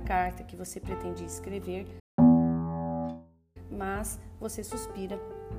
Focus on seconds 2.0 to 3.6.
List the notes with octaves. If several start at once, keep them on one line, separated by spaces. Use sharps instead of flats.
E2